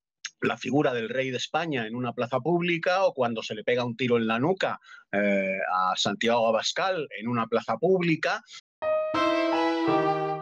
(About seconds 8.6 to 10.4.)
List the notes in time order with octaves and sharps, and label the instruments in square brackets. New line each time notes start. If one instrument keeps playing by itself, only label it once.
[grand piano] D#5
[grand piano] D#4 E6 [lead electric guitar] E4 [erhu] C5
[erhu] B4 [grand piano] G#5
[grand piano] D#3 [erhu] G4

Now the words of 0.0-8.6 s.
la figura del rey de España en una plaza pública o cuando se le pega un tiro en la nuca eh, a Santiago Abascal en una plaza pública,